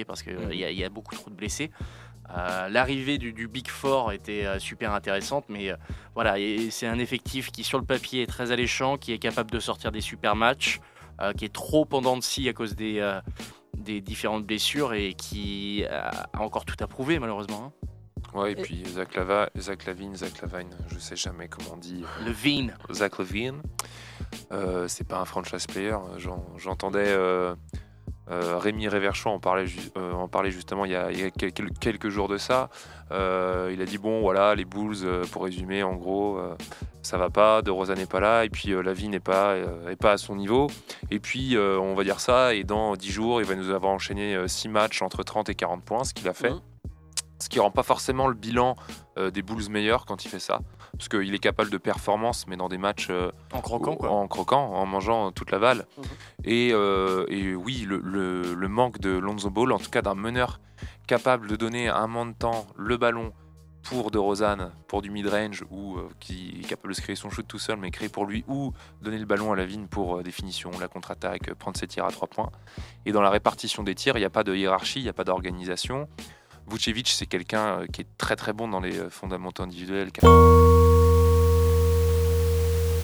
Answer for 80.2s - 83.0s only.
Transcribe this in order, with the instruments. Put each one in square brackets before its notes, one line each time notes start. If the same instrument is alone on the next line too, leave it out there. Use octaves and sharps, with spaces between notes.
[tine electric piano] E2 A#4 C#6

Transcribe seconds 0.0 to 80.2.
parce qu'il Mhm. y, a- il y a beaucoup trop de blessés. Euh, L'arrivée du, du Big Four était super intéressante, mais voilà, c'est un effectif qui sur le papier est très alléchant, qui est capable de sortir des super matchs, qui est trop pendant de scie à cause des, des différentes blessures et qui a, encore tout à prouver malheureusement. hein. Ouais, et puis Zach, Lava, Zach Lavine, Zach Lavine, je sais jamais comment on dit. Le Vin, Zach Levine, euh, c'est pas un franchise player. J'en- J'entendais euh, euh, Rémi Réverchon en euh, en parler justement il y a, il y a quel- quel- quelques jours de ça. Euh, il a dit bon voilà les Bulls pour résumer en gros ça va pas, De Rosa n'est pas là et puis la vie n'est pas est pas à son niveau et puis on va dire ça et dans 10 jours il va nous avoir enchaîné 6 matchs entre 30 et 40 points ce qu'il a fait. Mhm. Ce qui rend pas forcément le bilan des Bulls meilleur quand il fait ça parce qu'il est capable de performance mais dans des matchs euh, en croquant quoi. en croquant, en mangeant toute la balle. Mhm. Et, euh, et oui, le, le- le manque de Lonzo Ball, en tout cas d'un meneur capable de donner un moment de temps le ballon pour De Rosanne, pour du mid-range, ou euh, qui est capable de se créer son shoot tout seul, mais créer pour lui, ou donner le ballon à la vigne pour euh, définition, la contre-attaque, euh, prendre ses tirs à trois points. Et dans la répartition des tirs, il n'y a pas de hiérarchie, il n'y a pas d'organisation. Vucevic, c'est quelqu'un euh, qui est très très bon dans les euh, fondamentaux individuels, qui